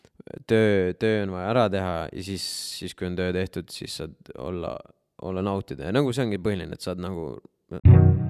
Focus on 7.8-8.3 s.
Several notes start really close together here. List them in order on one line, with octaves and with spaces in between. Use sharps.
F#2 B2 F#3 D#3